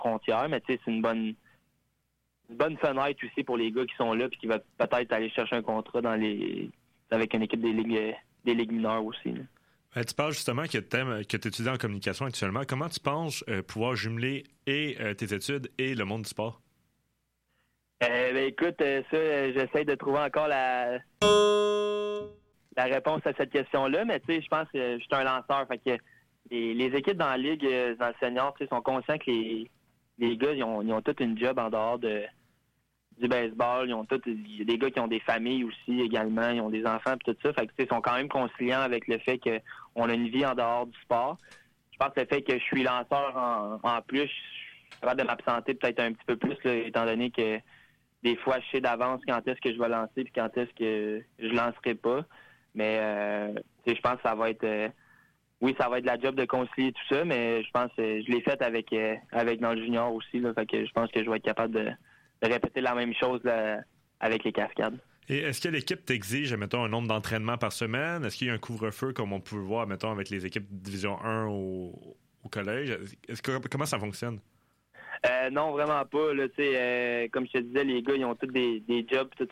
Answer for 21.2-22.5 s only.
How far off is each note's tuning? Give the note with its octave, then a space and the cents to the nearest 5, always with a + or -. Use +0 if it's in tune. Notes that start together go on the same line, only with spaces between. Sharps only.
G#3 +0